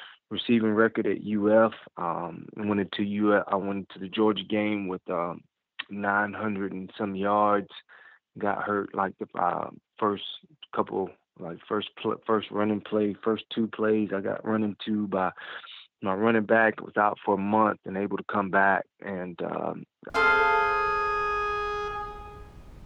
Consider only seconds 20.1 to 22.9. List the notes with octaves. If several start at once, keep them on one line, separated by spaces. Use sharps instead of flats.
G#4 A4 C5 F5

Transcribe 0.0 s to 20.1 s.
receiving record at UF. Um, went into UF. I went to the Georgia game with um, 900 and some yards. Got hurt like the uh, first couple like first pl- first running play, first two plays, I got running to by my running back was out for a month and able to come back and um,